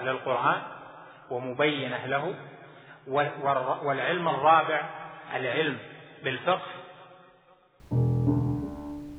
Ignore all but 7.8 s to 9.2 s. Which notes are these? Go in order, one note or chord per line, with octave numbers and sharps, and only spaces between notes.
E1
D2
D3